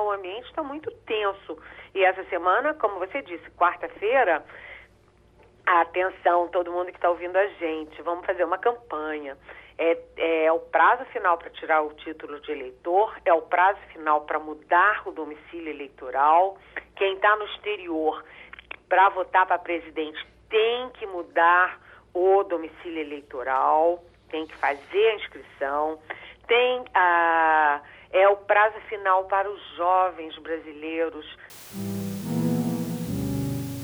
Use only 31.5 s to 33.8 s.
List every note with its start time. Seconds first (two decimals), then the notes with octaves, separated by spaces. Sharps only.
31.72 G#2 E3 G3
32.23 A#2 E3 F3 G#3 A#3 B3
33.04 G1 D2 B2 G3 C#4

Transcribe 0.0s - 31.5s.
O ambiente está muito tenso. E essa semana, como você disse, quarta-feira, atenção, todo mundo que está ouvindo a gente, vamos fazer uma campanha. É, é, o prazo final para tirar o título de eleitor, é o prazo final para mudar o domicílio eleitoral. Quem está no exterior para votar para presidente tem que mudar o domicílio eleitoral, tem que fazer a inscrição. Tem a, é o prazo final para os jovens brasileiros